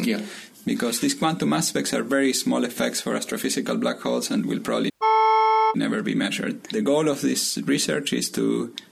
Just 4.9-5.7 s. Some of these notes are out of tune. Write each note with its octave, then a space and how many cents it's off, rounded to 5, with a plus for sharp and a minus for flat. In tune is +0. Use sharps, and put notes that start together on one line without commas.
A4 +0 C#6 -40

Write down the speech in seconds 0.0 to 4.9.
Yeah. Because these quantum aspects are very small effects for astrophysical black holes and will probably